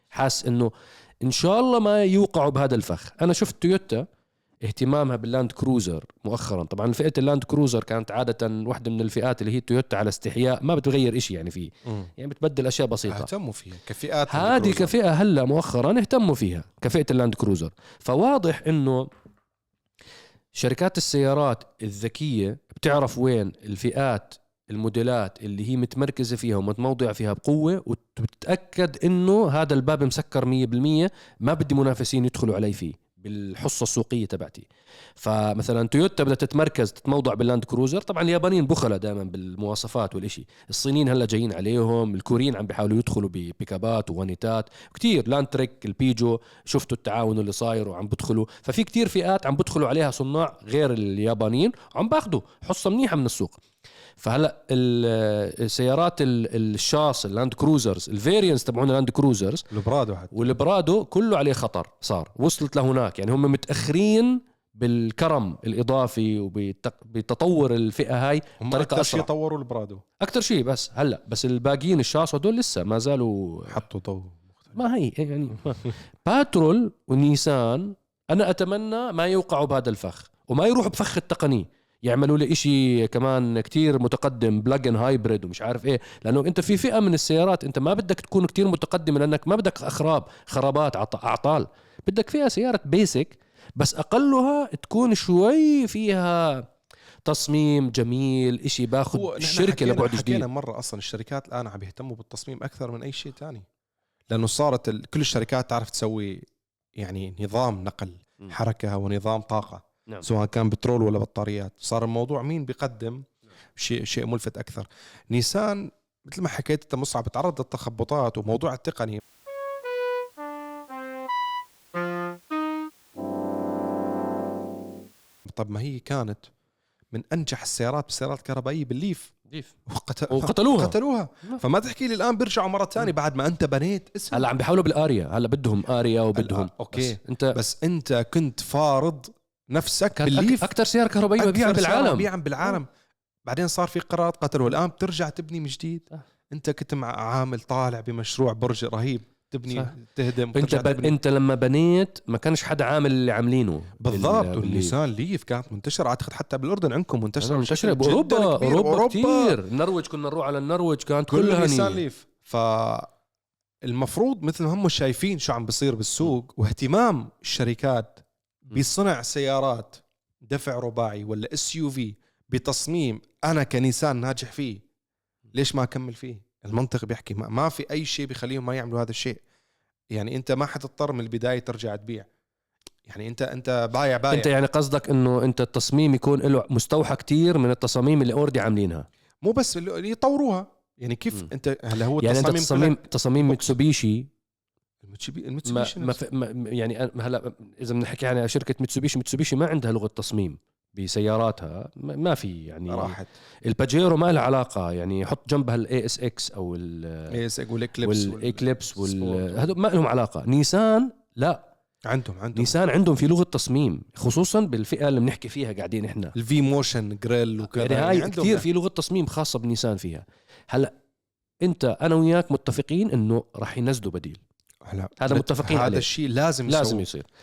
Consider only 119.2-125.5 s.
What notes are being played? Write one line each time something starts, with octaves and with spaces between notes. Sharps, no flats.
C#5
B4
D4
C4
B5
F3
D#4
G2 F#3 A3 C4 D4 E4